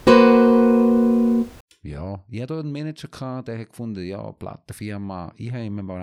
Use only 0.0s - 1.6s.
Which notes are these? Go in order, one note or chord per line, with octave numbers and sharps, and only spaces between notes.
A#3 F#4 B4 C5